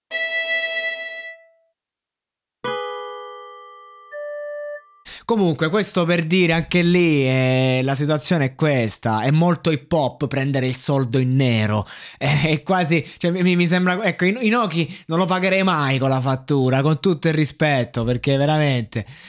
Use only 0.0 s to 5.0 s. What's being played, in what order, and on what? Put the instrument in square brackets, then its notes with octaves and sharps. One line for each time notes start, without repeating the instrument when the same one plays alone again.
[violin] E5 B6
[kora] G#4 B4 [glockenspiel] D6 B6 G7
[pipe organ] D5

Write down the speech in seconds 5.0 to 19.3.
Comunque, questo per dire anche lì, eh, la situazione è questa, è molto hip hop prendere il soldo in nero, è quasi, cioè, mi, mi sembra, ecco, i, i Noki non lo pagherei mai con la fattura, con tutto il rispetto perché veramente